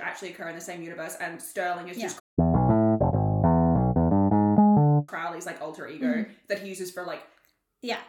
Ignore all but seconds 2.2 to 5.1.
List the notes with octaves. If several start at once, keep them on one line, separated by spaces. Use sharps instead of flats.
E2
B1
A2
F1
G#1
E2
B1
E2
G2
G#2
G#3
D3